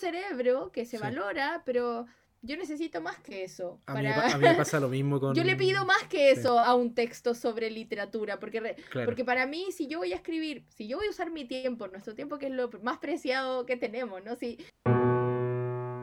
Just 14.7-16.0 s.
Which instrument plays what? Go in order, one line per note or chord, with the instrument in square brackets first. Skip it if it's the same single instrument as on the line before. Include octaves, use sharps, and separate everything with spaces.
[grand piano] B2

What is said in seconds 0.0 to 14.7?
cerebro que se valora, pero yo necesito más que eso. A, mí, me pasa lo mismo con... Yo le pido más que eso a un texto sobre literatura, porque, porque para mí, si yo voy a escribir, si yo voy a usar mi tiempo, nuestro tiempo que es lo más preciado que tenemos, ¿no? Si,